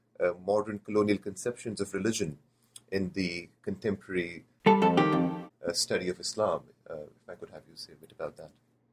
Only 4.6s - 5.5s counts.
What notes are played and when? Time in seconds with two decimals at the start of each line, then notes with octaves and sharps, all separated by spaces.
4.66 G3 A4
4.82 F2 A4
4.97 D#3 G4
5.12 F2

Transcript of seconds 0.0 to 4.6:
uh, modern colonial conceptions of religion in the contemporary